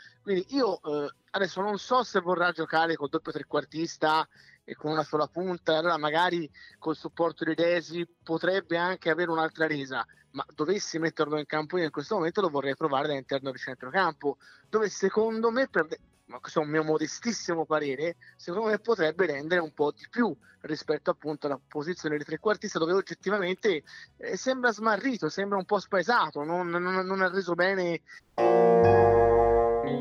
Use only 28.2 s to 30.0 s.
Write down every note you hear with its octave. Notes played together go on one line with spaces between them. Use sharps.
A#2 F3 A#3 F#4
G1 F#4 G#5
C#3 B3